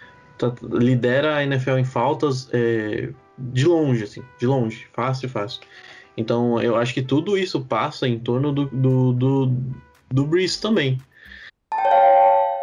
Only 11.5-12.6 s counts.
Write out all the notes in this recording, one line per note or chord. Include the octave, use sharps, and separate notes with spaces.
A5
G5
C#5
F5